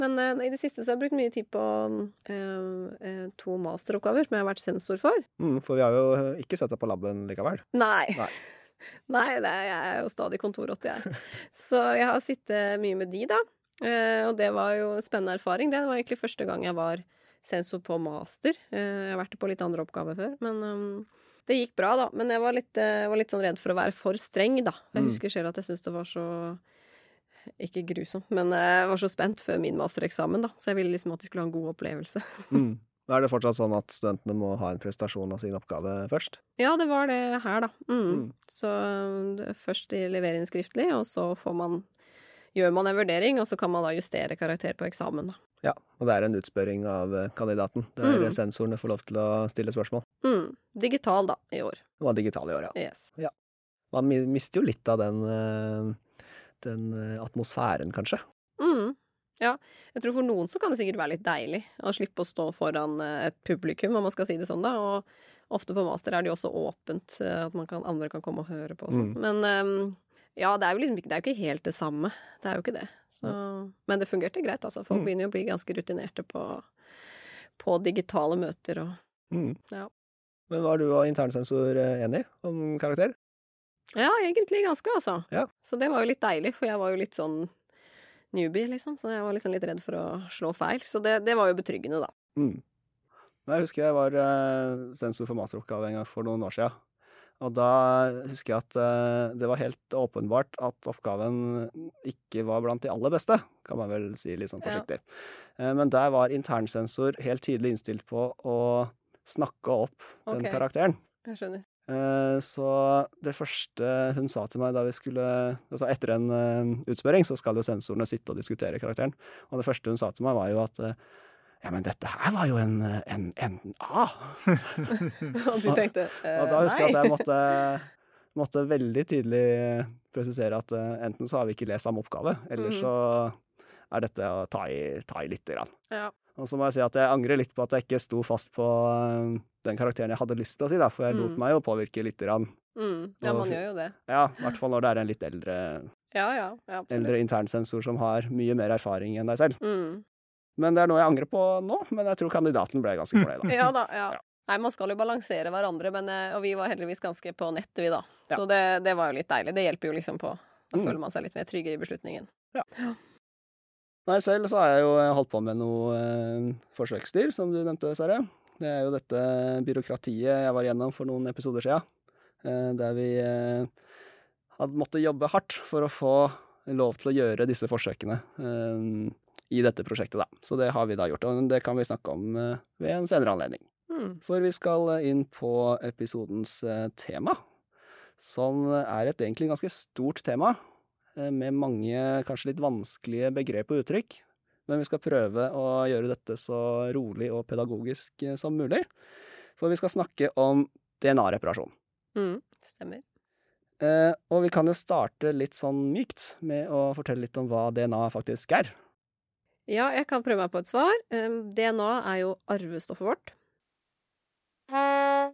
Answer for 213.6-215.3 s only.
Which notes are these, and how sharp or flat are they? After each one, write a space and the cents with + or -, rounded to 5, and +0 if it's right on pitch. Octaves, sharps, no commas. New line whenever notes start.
C#4 +10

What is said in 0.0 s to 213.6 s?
Men uh, i det siste så har jeg brukt mye tid på uh, to masteroppgaver som jeg har vært sensor for. Mm, for vi har jo ikke sett deg på laben likevel. Nei. Nei. Nei, det er, jeg er jo stadig kontorrotte, jeg. Så jeg har sittet mye med de, da. Og det var jo en spennende erfaring. Det var egentlig første gang jeg var sensor på master. Jeg har vært på litt andre oppgaver før, men um, det gikk bra, da. Men jeg var litt, var litt sånn redd for å være for streng, da. Jeg Mm. husker selv at jeg syntes det var så ikke grusomt, men jeg var så spent før min mastereksamen, da. Så jeg ville liksom at de skulle ha en god opplevelse. Mm. Er det fortsatt sånn at studentene må ha en prestasjon av sin oppgave først? Ja, det var det her, da. Mm. Mm. Så først de leverer inn skriftlig, og så får man Gjør man en vurdering, og så kan man da justere karakter på eksamen, da. Ja, og det er en utspørring av eh, kandidaten. Der Mm. sensorene får lov til å stille spørsmål. Mm. Digital, da, i år. Det var digital i år, ja. Yes. Man mister jo litt av den, eh, den eh, atmosfæren, kanskje. Mm. Ja. Jeg tror for noen så kan det sikkert være litt deilig å slippe å stå foran eh, et publikum, om man skal si det sånn, da. Og ofte på master er det jo også åpent, eh, at man kan, andre kan komme og høre på og sånn. Mm. Men um, ja, det er jo liksom ikke, det er jo ikke helt det samme. Det er jo ikke det. Så, men det fungerte greit, altså. Folk Mm. begynner jo å bli ganske rutinerte på, på digitale møter og Mm. Ja. Men var du og internsensor enig om karakter? Ja, egentlig ganske, altså. Ja. Så det var jo litt deilig, for jeg var jo litt sånn newbie, liksom. Så jeg var liksom litt redd for å slå feil. Så det, det var jo betryggende, da. Mm. Jeg husker jeg var eh, sensor for masteroppgave en gang for noen år siden. Og da husker jeg at eh, det var helt åpenbart at oppgaven ikke var blant de aller beste, kan man vel si litt sånn Ja. forsiktig. Eh, men der var internsensor helt tydelig innstilt på å snakke opp den karakteren. Jeg skjønner. Eh, Så det første hun sa til meg da vi skulle Altså etter en eh, utspørring, så skal jo sensorene sitte og diskutere karakteren. Og det første hun sa til meg, var jo at eh, ja, men dette her var jo en, en, en A. Og du tenkte nei Og da husker jeg at jeg måtte, måtte veldig tydelig presisere at enten så har vi ikke lest samme oppgave, eller Mhm. så er dette å ta i, ta i lite grann. Ja. Og så må jeg si at jeg angrer litt på at jeg ikke sto fast på eh, den karakteren jeg hadde lyst til å si, da, for jeg lot Mm. meg jo påvirke lite grann. Mm. ja, man gjør jo det. Ja, i hvert fall når det er en litt eldre, Ja, ja. ja eldre internsensor som har mye mer erfaring enn deg selv. Mm. Men det er noe jeg angrer på nå, men jeg tror kandidaten ble ganske fornøyd. da. Ja da, ja. Ja. Nei, man skal jo balansere hverandre, men, eh, og vi var heldigvis ganske på nettet, vi da. Ja. Så det, det var jo litt deilig. Det hjelper jo liksom på. Da Mm. føler man seg litt mer tryggere i beslutningen. Nei, selv så har jeg jo holdt på med noe eh, forsøksdyr, som du nevnte, Sverre. Det er jo dette byråkratiet jeg var igjennom for noen episoder siden, eh, der vi eh, hadde måttet jobbe hardt for å få lov til å gjøre disse forsøkene eh, i dette prosjektet, da. Så det har vi da gjort, og det kan vi snakke om eh, ved en senere anledning. Mm. For vi skal inn på episodens eh, tema, som er et egentlig ganske stort tema, eh, med mange kanskje litt vanskelige begrep og uttrykk. Men vi skal prøve å gjøre dette så rolig og pedagogisk eh, som mulig. For vi skal snakke om DNA-reparasjon. Mm. Stemmer. Eh, og vi kan jo starte litt sånn mykt med å fortelle litt om hva DNA faktisk er. Ja, jeg kan prøve meg på et svar. DNA er jo arvestoffet vårt,